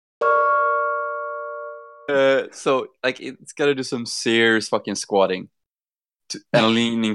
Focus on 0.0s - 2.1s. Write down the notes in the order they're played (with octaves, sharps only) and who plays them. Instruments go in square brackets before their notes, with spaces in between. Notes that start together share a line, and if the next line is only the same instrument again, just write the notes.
[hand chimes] A#4 D5 C#6 F6